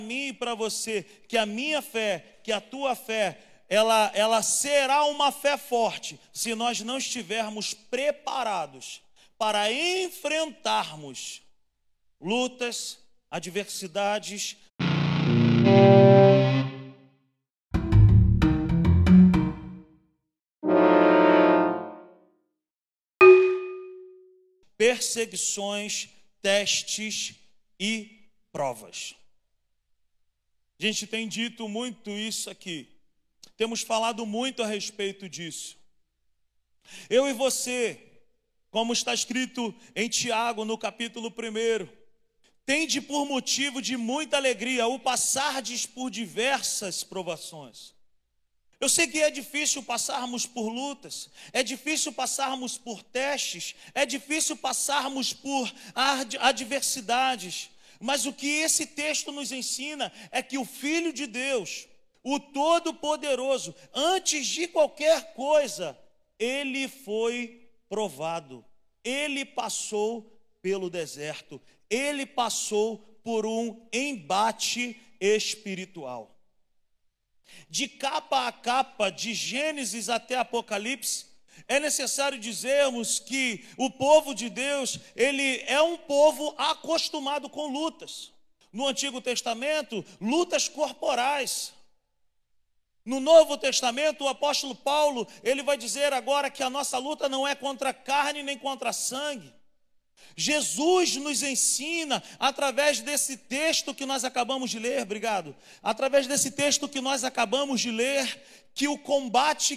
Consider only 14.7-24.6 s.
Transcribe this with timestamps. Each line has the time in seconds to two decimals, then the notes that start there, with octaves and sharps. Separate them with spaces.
14.80 F2 D3
15.27 A#2
15.65 C3 G3
17.74 E4
17.92 G#1
18.09 D1
18.42 D#3
18.69 E3
18.85 F2
19.06 F#3
19.33 D#3
20.65 A2 F3 F#3 D#4
23.21 F#4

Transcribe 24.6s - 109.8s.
perseguições, testes e provas. A gente tem dito muito isso aqui, temos falado muito a respeito disso. Eu e você, como está escrito em Tiago, no capítulo 1, tende por motivo de muita alegria o passardes por diversas provações. Eu sei que é difícil passarmos por lutas, é difícil passarmos por testes, é difícil passarmos por adversidades, mas o que esse texto nos ensina é que o Filho de Deus, o Todo-Poderoso, antes de qualquer coisa, ele foi provado, ele passou pelo deserto, ele passou por um embate espiritual. De capa a capa, de Gênesis até Apocalipse, é necessário dizermos que o povo de Deus, ele é um povo acostumado com lutas. No Antigo Testamento, lutas corporais. No Novo Testamento, o apóstolo Paulo, ele vai dizer agora que a nossa luta não é contra carne nem contra sangue, Jesus nos ensina, através desse texto que nós acabamos de ler, obrigado, através desse texto que nós acabamos de ler, que o combate